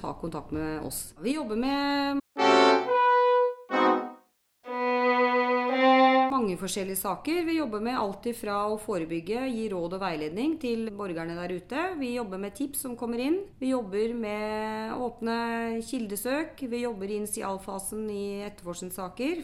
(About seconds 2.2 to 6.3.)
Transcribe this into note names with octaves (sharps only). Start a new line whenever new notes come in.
C3 A3 C#4 F#4 G4 A4
B4
G#3 B3 C4 D#4 F#4
B3
C4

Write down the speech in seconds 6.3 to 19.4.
mange forskjellige saker. Vi jobber med alt ifra å forebygge, gi råd og veiledning til borgerne der ute. Vi jobber med tips som kommer inn. Vi jobber med åpne kildesøk. Vi jobber i initialfasen i etterforskningssaker